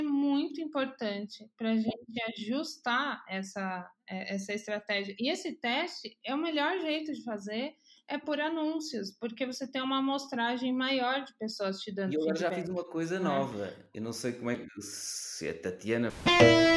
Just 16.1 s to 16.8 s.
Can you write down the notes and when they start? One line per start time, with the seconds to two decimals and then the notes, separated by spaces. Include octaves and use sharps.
16.28 F4
16.40 A#2 E4